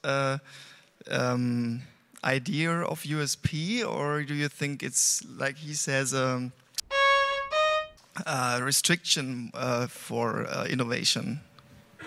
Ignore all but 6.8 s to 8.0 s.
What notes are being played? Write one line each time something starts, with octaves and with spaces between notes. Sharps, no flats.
C#5
D#5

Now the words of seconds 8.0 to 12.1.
a restriction uh, for uh, innovation?